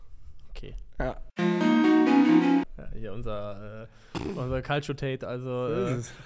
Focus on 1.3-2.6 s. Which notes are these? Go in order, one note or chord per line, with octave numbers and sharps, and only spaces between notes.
F3 G#3
A#3 D#4
D#4 F#4
B3 C#4
F3 D#4
C#4